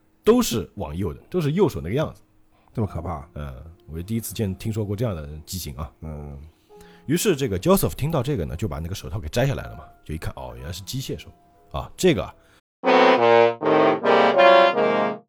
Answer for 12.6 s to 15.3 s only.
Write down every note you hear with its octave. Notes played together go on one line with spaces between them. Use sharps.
A2 F#3 A3 B3 C4
A#2
A2 C3 D#3
A2 C3 G3 G#3 A#3
C3 F#3 G3 F4 C#5
G#2 C3 D#3 F3 G#3 A#3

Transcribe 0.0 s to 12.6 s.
都是往右的，都是右手那个样子。这么可怕？嗯，我第一次见听说过这样的畸形啊。嗯，于是这个 Joseph 听到这个呢，就把那个手套给摘下来了嘛，就一看，哦，原来是机械手 啊，这个啊